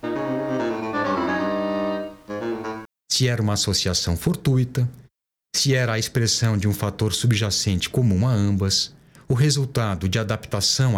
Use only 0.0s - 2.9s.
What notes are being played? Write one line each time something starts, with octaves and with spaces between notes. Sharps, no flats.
A#2 D#4
C#3
C3
C#3
C3
A#2
A2
A2
G#2 D4
G2 C#4
F2 E4
F#2 D#4
G2
G#2
A#2
A2
A2